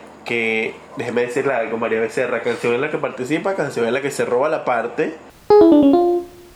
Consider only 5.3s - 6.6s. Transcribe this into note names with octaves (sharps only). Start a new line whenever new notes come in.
G#4
E4
D4
C#4
F4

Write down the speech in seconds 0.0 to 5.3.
Que, déjeme decirle algo, María Becerra, canción en la que participa, canción en la que se roba la parte,